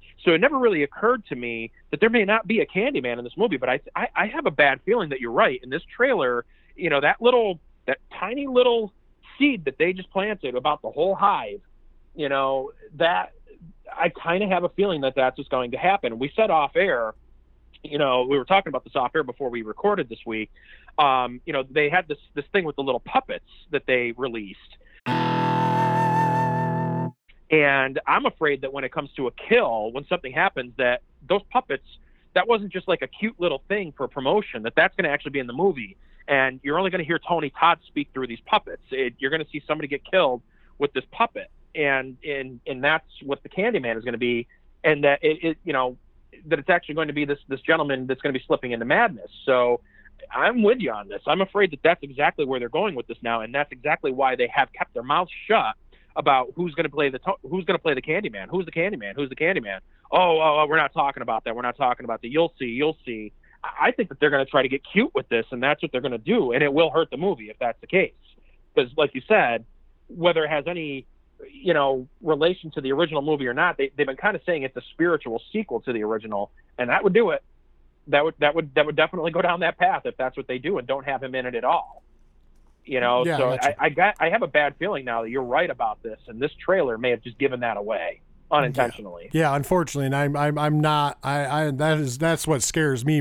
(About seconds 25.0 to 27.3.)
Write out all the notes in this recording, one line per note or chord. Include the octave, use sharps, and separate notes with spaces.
B2 E3 A5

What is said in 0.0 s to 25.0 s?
So it never really occurred to me that there may not be a Candyman in this movie, but I, I I have a bad feeling that you're right. In this trailer, you know, that little that tiny little seed that they just planted about the whole hive, you know, that I kind of have a feeling that that's what's going to happen. We said off air, you know, we were talking about this off air before we recorded this week. Um, you know, they had this this thing with the little puppets that they released,